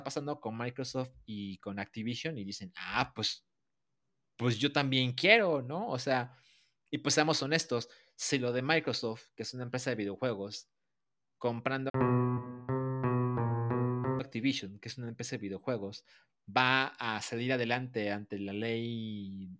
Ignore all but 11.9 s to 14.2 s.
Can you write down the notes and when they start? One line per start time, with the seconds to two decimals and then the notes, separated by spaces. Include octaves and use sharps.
11.94 C3
12.01 B2
12.69 C3
13.04 B2
13.37 A#2
13.70 B2
14.04 C3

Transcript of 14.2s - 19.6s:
Activision, que es una empresa de videojuegos, va a salir adelante ante la ley